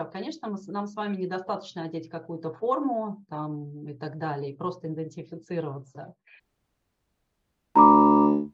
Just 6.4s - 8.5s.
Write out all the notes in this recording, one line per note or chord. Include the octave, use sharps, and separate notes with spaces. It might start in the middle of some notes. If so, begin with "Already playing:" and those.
D2 A#5 B5 D6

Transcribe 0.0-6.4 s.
конечно, мы, нам с вами недостаточно одеть какую-то форму там, и так далее, просто идентифицироваться.